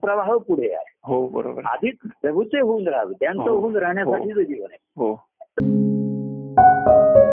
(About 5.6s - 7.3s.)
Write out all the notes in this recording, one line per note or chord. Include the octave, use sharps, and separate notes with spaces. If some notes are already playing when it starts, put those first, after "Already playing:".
Already playing: C#3 G#3 C4
F#5
D#5
C#5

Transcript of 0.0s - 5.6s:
प्रवाह पुढे आहे. हो बरोबर. आधीच प्रभूचे होऊन राहावे त्यांचं हो. होऊन राहण्यासाठीचं जीवन आहे. हो. तर